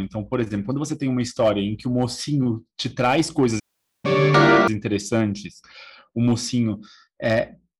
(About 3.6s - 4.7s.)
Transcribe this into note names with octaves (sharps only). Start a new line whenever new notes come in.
D3 D4 G4 C#5 D5
G3 A#3 E4 F4 A#4 D5 E5 F#5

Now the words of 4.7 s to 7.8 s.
interessantes, o mocinho é,